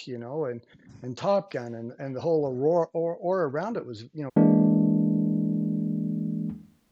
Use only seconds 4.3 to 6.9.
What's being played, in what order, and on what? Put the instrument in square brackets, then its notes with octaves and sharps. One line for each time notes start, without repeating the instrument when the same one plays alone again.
[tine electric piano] E3 G#3 A#3 D4